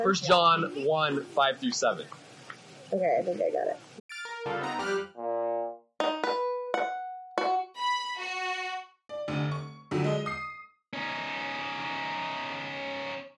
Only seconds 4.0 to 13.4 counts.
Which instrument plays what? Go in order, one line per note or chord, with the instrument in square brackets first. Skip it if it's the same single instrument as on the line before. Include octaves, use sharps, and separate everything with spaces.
[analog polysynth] F6 A6 D7
A#4
C#3 G3 F4 A4
B3 C4 D#4 A#5
F2 G3 G4 F6 F#6
[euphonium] A#2
[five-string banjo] D#4
B4
F#5
F#4
[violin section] B5
F#4
[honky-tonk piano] D5
F1 D3
C#6
F2 D3 F#3
G#3 D#5
D#6 C7
[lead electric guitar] C#4 D#4